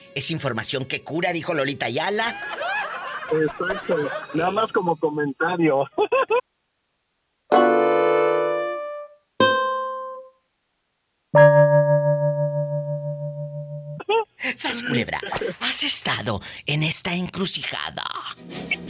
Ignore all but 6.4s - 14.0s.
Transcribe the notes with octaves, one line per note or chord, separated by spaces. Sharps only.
D3 D#3 B3 F4 F#4 A4 B4 D5
C5
D3 D5 A#5 G#6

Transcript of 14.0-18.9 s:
Sas Culebra, ¿has estado en esta encrucijada?